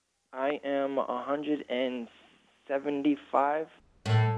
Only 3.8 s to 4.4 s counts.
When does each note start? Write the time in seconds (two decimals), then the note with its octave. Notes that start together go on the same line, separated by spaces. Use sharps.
4.06 A2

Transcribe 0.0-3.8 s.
I am 175